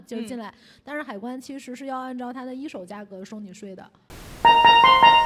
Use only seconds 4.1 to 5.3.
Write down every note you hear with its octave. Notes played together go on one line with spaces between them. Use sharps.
A#5
A#5
C6
A#5